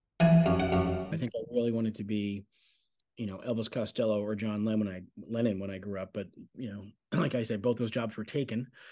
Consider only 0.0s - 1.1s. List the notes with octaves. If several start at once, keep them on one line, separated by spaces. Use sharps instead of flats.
E3 G#5
F#2
F#5
F#2